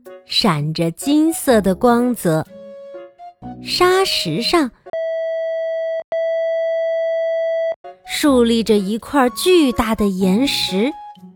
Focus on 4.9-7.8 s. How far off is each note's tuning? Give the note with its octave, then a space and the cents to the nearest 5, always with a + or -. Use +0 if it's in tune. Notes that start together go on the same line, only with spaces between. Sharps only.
E5 -15
E5 -5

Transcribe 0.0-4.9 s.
闪着金色的光泽。沙石上